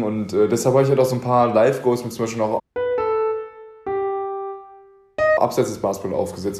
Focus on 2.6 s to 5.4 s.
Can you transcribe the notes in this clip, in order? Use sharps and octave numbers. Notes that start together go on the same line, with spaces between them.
B4
A4
G4
D#5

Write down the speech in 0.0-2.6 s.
Und äh, deshalb habe ich halt auch so ein paar Live-Goals mit zum Beispiel auch